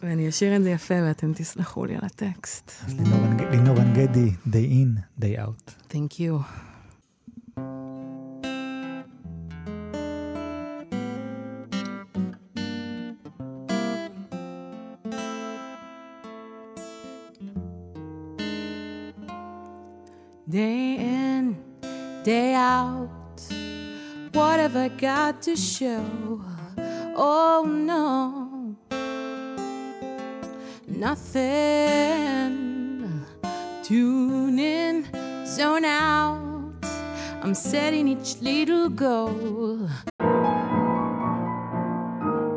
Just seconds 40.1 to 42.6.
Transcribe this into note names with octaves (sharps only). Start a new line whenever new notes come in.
A#1 G#2 F3 B3 A#4
G#5
A#1 G#2 F3 B3 B5
B5
C#6
A#1 A#2 F3 C#6
B5
A#1 A#2 F3
G#2 D#3 A#3 D#6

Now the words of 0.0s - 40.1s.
ואני אשאיר את זה יפה ואתם תסלחו לי על הטקסט. אז לינור אנגדי, day in, day out. Thank you. Day in, day out, what have I got to show? Oh no, nothing. Tune in, zone out. I'm setting each little goal